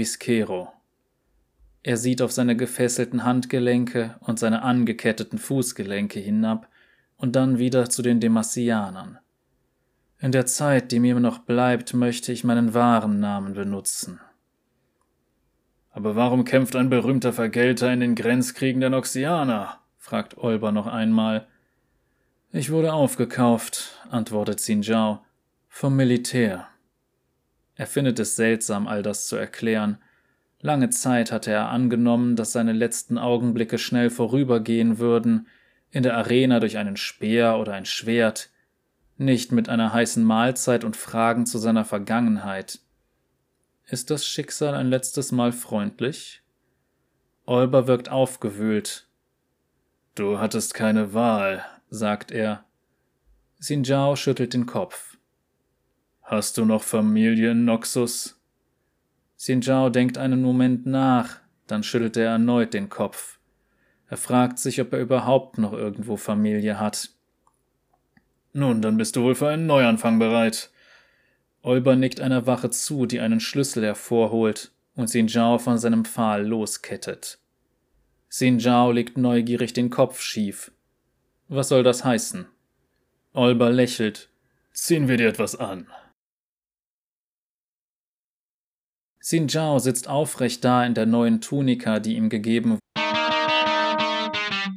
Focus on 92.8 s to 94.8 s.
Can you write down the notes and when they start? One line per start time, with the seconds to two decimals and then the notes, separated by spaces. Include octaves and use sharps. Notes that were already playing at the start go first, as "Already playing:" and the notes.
92.97 A3 D#4
93.15 A#3
93.31 A#3
93.48 B3
93.66 A3
94.00 A3
94.34 G#3
94.51 G3